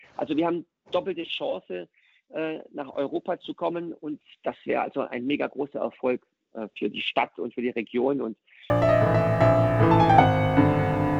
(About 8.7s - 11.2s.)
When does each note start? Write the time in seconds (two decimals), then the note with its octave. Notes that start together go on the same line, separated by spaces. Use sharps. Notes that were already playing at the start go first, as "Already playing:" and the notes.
Already playing: A#1 D5
8.82 E5
8.89 D#5
9.01 A2 E3
9.14 E5
9.40 A#1 E5
9.80 A2 E3
9.91 A5
10.00 G#5
10.09 G5
10.18 G#1 F#5
10.57 G2 D3